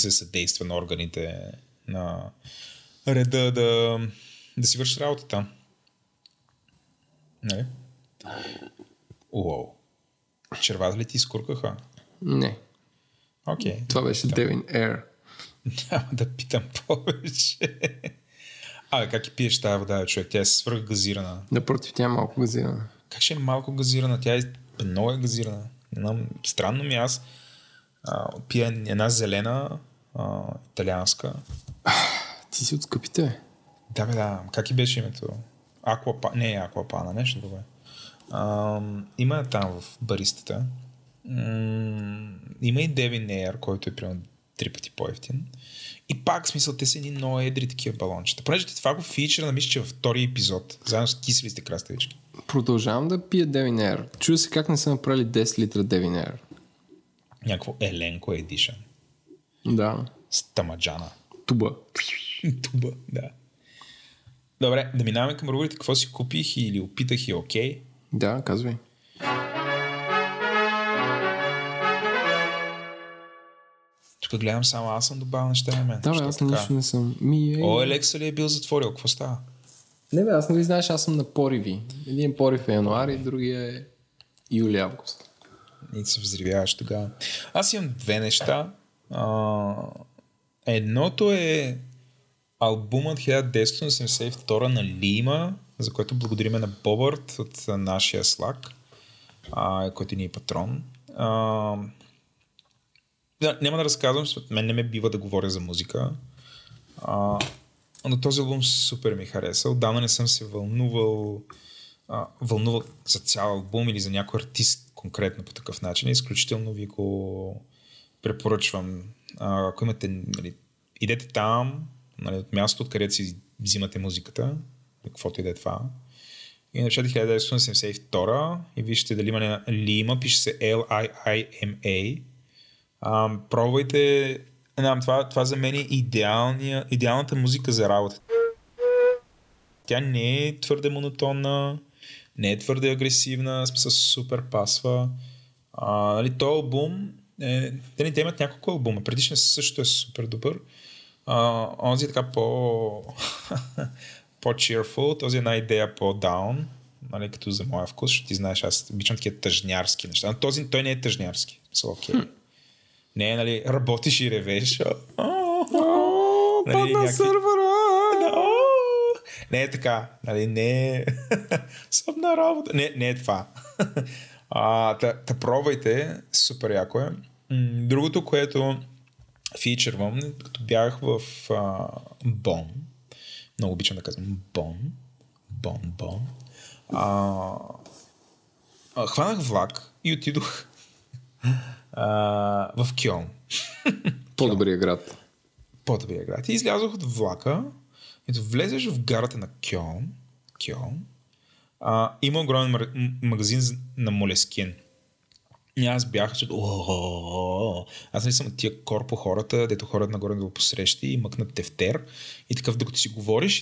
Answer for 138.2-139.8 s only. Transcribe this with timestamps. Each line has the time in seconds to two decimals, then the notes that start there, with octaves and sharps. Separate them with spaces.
138.30 A#4
138.79 B4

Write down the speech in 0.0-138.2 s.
се съдейства на органите на реда да, да си върши работата. Не. Уоу. Червата ли ти скуркаха? Не. Окей. Okay. Това беше Девин Air. Няма да питам повече. Абе, как и пиеш тази вода, човек? Тя е свърх газирана. Напротив, тя е малко газирана. Как ще е малко газирана? Тя е много е газирана. Една, странно ми аз а, пия една зелена а, италианска. Ти си от скъпите. Да, бе, да. Как и беше името? Аквапа... Не е аквапана, нещо друго. А, има там в баристата. М- има и Девин Air, който е примерно три пъти по-ефтин. И пак, смисъл, те са едни много едри такива балончета. Понеже това го фичера, мисля, че във втори епизод, заедно с киселите краставички. Продължавам да пия Девин Air. Чува се как не са направили 10 литра Девин Air. Някакво Еленко Едишън. Да. С тамаджана. Туба. Туба, да. Добре, да минаваме към рубрите. Какво си купих или опитах и окей? Okay? Да, казвай. Тук гледам само аз съм добавил неща на мен. Да, бе, аз нищо не съм. Ми, е... О, Елекса ли е бил затворил? Какво става? Не бе, аз нали знаеш, аз съм на пориви. Един порив е януари, другия е юли-август. И се взривяваш тогава. Аз имам две неща. А, едното е албумът 1982 на Лима, за което благодариме на Бобърт от нашия Slack, а, който ни е патрон. А, няма да разказвам, мен не ме бива да говоря за музика. А, но този албум супер ми хареса. Отдавна не съм се вълнувал, а, вълнувал за цял албум или за някой артист конкретно по такъв начин. Изключително ви го препоръчвам. А, ако имате, нали, идете там, нали, от мястото, откъдето си взимате музиката, каквото и да е това. И напишете 1972 и вижте дали има Лима, пише се L-I-I-M-A. А, пробвайте не, това, това за мен е идеалната музика за работа.